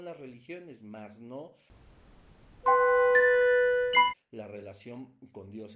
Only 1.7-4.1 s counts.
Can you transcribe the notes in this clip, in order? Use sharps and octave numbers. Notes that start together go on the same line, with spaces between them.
B4 G5 C6
A6
B5 C7 F#7